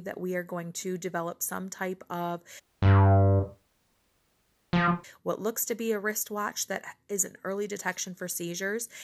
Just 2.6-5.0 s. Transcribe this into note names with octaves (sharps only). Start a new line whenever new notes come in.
G2
F3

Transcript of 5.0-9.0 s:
what looks to be a wristwatch that is an early detection for seizures.